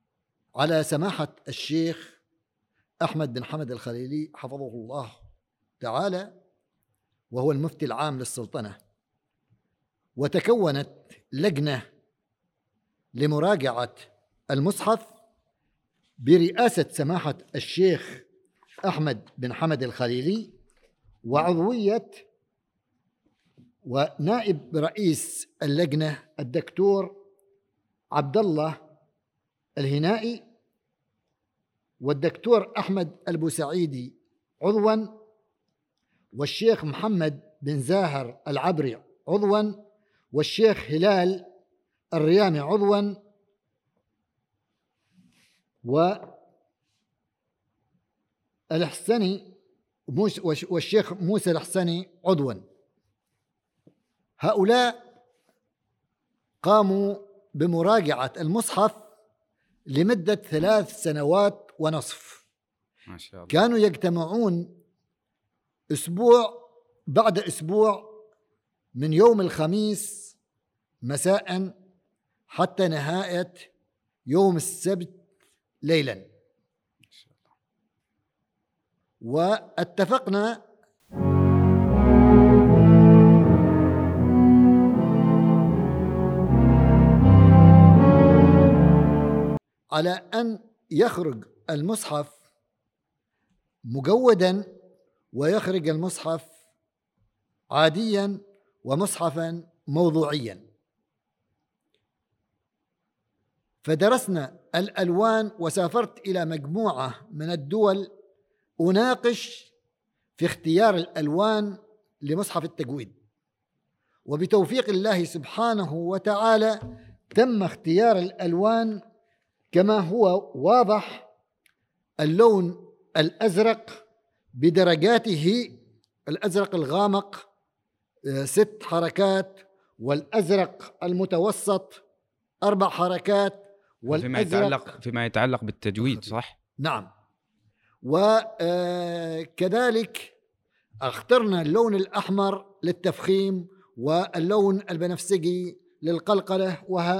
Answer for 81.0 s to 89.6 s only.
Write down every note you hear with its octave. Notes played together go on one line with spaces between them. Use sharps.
F#2 C#3 F#3 A#3 C#4
C2 B2 G#3 B3
A2 E3 A3
F2 C3 D#3
B2 F#3 B3
C3 E3 A3 C4
D#2 C#3 F#3
C2 C3 E3 G3 A#3
G2 E3 G3 C4
F2 D3 F#3 A#3 C#4
D2 D3 F3 A3 C4